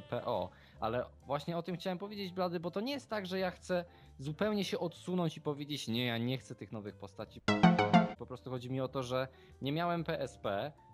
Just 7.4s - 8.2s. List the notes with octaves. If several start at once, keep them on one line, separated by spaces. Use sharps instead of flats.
G#2 E5
F3 A3 F#5
G#2 F#5
F3 A3 F5